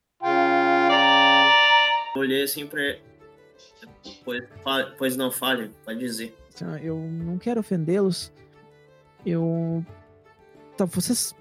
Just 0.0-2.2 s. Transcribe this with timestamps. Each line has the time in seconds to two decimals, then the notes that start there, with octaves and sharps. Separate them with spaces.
0.23 C#3 F4 G5
0.90 D5 A#5